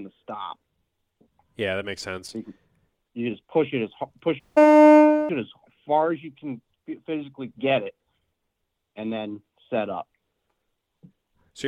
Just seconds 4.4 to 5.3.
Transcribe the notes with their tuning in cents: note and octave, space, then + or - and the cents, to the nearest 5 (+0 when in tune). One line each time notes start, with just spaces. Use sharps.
D#4 -45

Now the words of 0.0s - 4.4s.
to stop. Yeah, that makes sense. You, you just push it as push